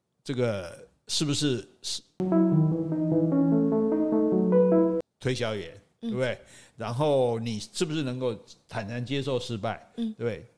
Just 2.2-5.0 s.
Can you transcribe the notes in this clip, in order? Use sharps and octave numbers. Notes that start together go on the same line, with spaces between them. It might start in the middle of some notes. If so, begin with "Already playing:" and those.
Already playing: F#3
E4
D#3
E3
D#4
E3
C#4
A3
A3
D#4
A3
F#3
B4
E4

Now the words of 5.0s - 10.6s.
推销员，对不对？然后你是不是能够坦然接受失败，对不对？